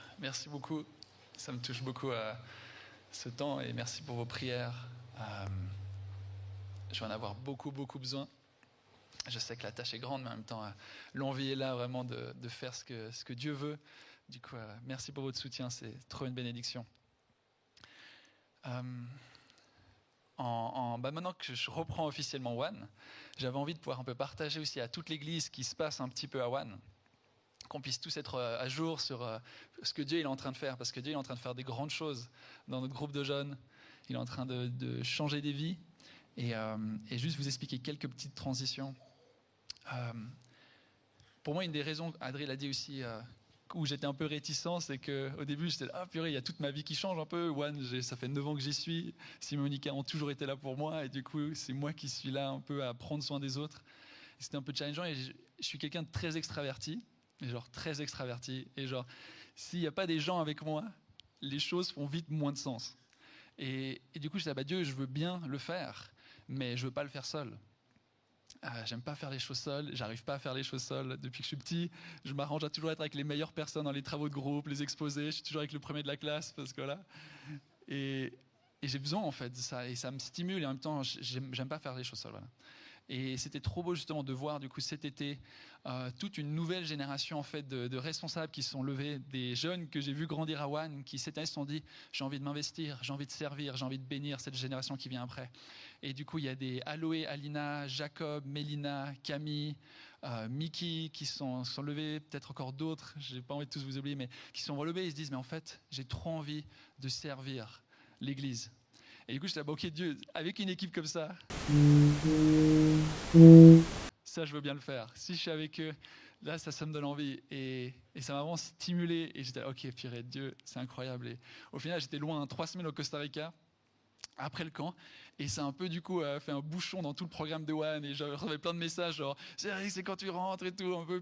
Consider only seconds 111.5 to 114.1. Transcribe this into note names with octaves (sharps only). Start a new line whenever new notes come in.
D3
D#3
E3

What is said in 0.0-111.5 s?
merci beaucoup. Ça me touche beaucoup à ce temps et merci pour vos prières. Euh, je vais en avoir beaucoup, beaucoup besoin. Je sais que la tâche est grande, mais en même temps, euh, l'envie est là vraiment de, faire ce que, Dieu veut. Du coup, euh, merci pour votre soutien, c'est trop une bénédiction. Euh, en, bah maintenant que je reprends officiellement One, j'avais envie de pouvoir un peu partager aussi à toute l'Église ce qui se passe un petit peu à One, qu'on puisse tous être à jour sur ce que Dieu est en train de faire, parce que Dieu est en train de faire des grandes choses dans notre groupe de jeunes. Il est en train de changer des vies et, euh, et juste vous expliquer quelques petites transitions. Euh, pour moi, une des raisons, Adrien l'a dit aussi, euh, où j'étais un peu réticent, c'est qu'au début, j'étais ah purée, il y a toute ma vie qui change un peu. One, ça fait 9 ans que j'y suis. Simon et Monica ont toujours été là pour moi. Et du coup, c'est moi qui suis là un peu à prendre soin des autres. C'était un peu challengeant. Et je, je suis quelqu'un de très extraverti. Et genre, très extraverti. Et genre, s'il n'y a pas des gens avec moi, les choses font vite moins de sens. Et, du coup, je disais, bah, Dieu, je veux bien le faire, mais je veux pas le faire seul. Ah, J'aime pas faire les choses seul, j'arrive pas à faire les choses seul depuis que je suis petit. Je m'arrange à toujours être avec les meilleures personnes dans les travaux de groupe, les exposés. Je suis toujours avec le premier de la classe parce que voilà. Et, j'ai besoin en fait de ça et ça me stimule et en même temps j'aime pas faire les choses seul. Et c'était trop beau justement de voir du coup cet été euh, toute une nouvelle génération en fait de, responsables qui se sont levés, des jeunes que j'ai vu grandir à One, qui cette année se sont dit j'ai envie de m'investir, j'ai envie de servir, j'ai envie de bénir cette génération qui vient après. Et du coup il y a des Aloé, Alina, Jacob, Mélina, Camille, euh, Mickey qui sont, sont levés, peut-être encore d'autres, j'ai pas envie de tous vous oublier, mais qui sont relevés et se disent mais en fait j'ai trop envie de servir l'Église. Et du coup, je suis là, bah, ok, Dieu, avec une équipe comme ça,